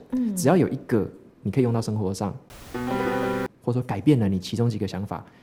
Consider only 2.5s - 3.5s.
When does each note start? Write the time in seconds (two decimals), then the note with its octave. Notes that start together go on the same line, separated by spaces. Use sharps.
2.74 B2
2.87 G3 C4
2.99 B3
3.06 B2
3.11 C4
3.23 G3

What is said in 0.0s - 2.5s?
嗯，只要有一个你可以用到生活上，